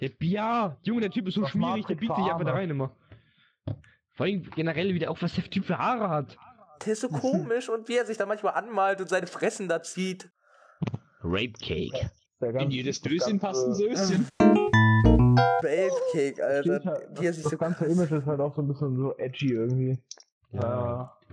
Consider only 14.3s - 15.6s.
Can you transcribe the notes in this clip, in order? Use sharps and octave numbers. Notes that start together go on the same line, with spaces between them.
G#3 A3 D#4 F4
F#4 G#4
A2 B5 A6
A#1 A#3 D#4 A4
B2
B4 F5 G5